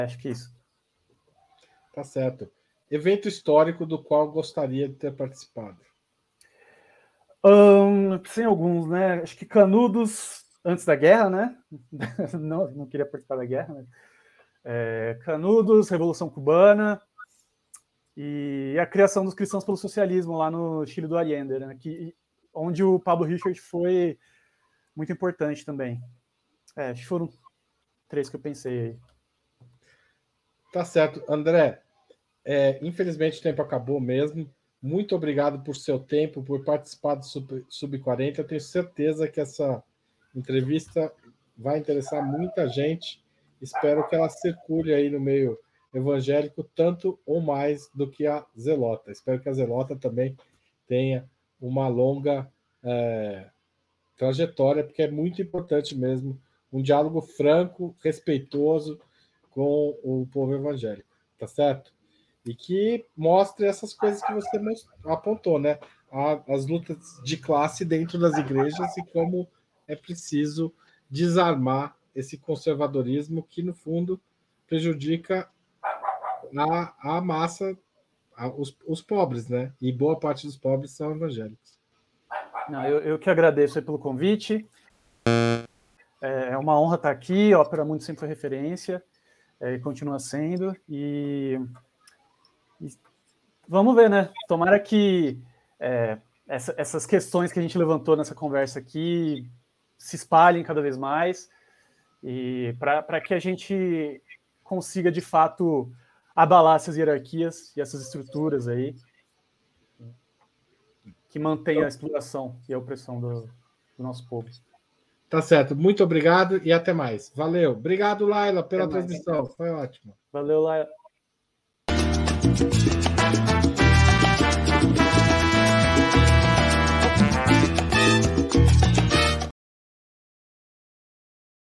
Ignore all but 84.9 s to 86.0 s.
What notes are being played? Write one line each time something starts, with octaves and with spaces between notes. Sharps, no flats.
A#2